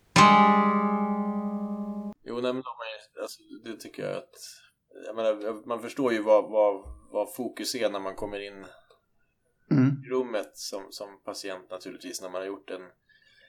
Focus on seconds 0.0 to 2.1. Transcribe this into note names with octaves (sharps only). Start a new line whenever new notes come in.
G3 G#3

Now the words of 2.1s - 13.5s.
Jo, nej, men de är, alltså, det tycker jag att... Menar, man förstår ju vad, vad, vad fokus är när man kommer in Mm. i rummet som, som patient naturligtvis när man har gjort en